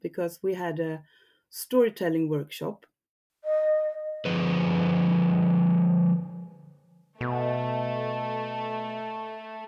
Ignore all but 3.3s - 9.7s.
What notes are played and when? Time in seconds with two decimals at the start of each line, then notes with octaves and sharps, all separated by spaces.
3.44 D#5
4.25 D3 F3 G#4 B4
7.21 B2 A3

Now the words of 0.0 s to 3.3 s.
because we had a storytelling workshop